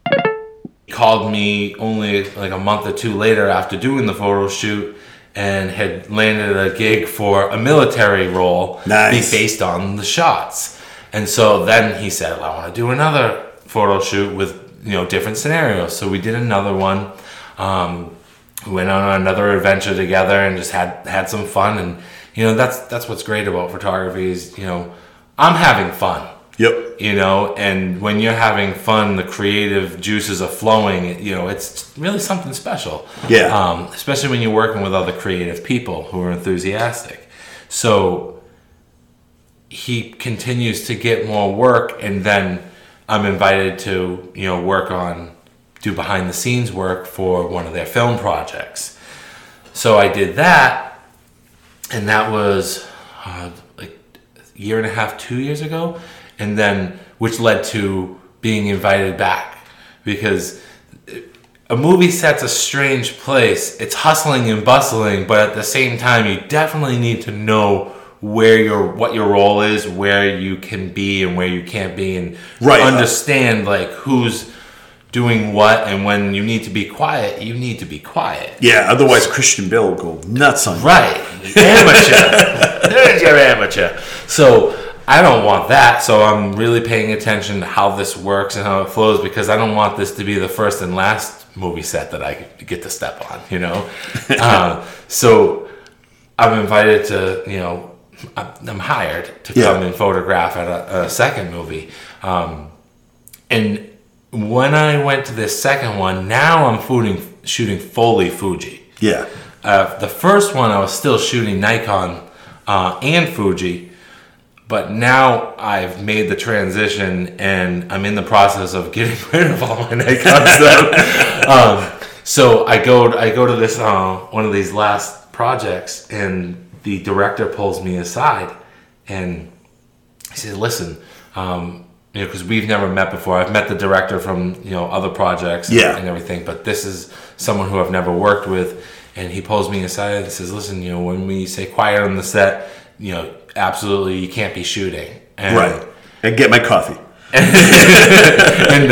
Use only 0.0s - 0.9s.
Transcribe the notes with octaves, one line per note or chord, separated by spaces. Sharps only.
F5
C#5
F5
A4